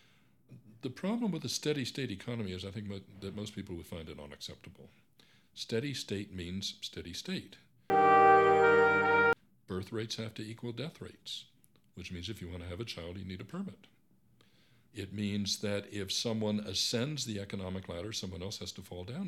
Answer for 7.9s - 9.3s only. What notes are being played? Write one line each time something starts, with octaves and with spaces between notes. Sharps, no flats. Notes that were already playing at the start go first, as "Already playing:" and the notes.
Already playing: G2 D#3 G4
A#4
A#4